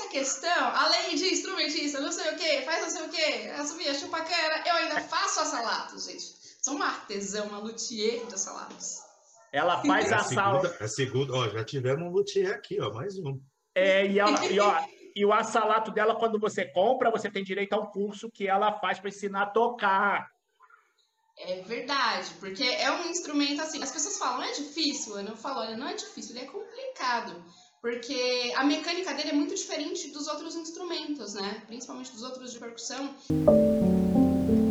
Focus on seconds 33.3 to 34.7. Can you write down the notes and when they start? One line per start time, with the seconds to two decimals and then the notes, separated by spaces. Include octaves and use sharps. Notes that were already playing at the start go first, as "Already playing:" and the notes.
Already playing: D#3 C4
33.48 A3 D5
33.81 F#3
34.15 C4
34.49 A3